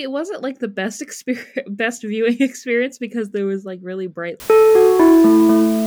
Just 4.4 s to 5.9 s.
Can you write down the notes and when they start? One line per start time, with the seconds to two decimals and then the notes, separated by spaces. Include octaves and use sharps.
4.50 A4
4.75 F#4
4.99 E4
5.24 A3
5.49 A3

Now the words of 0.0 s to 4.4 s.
It wasn't like the best experience, best viewing experience because there was like really bright